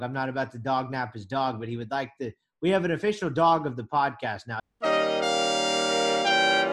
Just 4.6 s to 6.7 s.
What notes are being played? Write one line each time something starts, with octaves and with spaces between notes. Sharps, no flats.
D#3 G3 A#3 C#4 D#5
F5
E3 G3 A#3 C#4 F4 G5